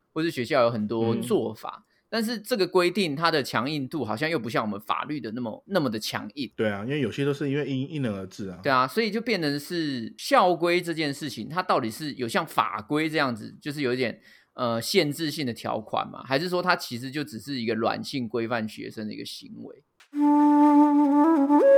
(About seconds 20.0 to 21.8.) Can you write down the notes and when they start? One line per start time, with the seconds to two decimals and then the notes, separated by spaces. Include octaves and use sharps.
20.14 D4
21.05 C#4
21.12 D4
21.24 E4
21.37 C#4
21.48 D4
21.61 C#5